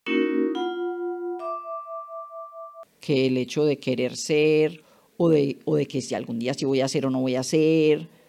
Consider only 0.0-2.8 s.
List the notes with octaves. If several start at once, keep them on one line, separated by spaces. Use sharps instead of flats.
A#3 C#4 D#4 E4 F#4 A#4
F4 F#5 B5
E5 D6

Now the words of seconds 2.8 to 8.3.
que el hecho de querer ser o de, o de que si algún día sí voy a ser o no voy a ser,